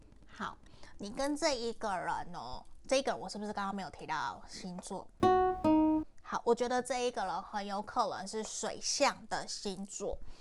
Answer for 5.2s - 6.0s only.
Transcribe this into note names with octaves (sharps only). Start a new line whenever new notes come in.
F#4
D#4